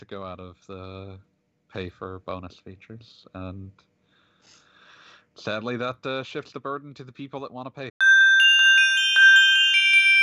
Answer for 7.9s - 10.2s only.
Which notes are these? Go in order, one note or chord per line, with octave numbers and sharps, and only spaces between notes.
G6
G6
F7
G6
D#7
G7
G6
G7
F7
D7
D7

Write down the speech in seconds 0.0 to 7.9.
to go out of the pay for bonus features, and sadly, that uh, shifts the burden to the people that want to pay